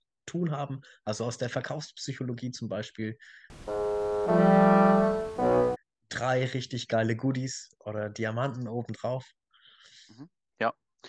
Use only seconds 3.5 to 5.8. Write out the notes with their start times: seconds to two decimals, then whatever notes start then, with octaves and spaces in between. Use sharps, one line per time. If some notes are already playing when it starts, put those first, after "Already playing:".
3.67 G#2
4.28 F3 G3 A3
5.38 B1 B3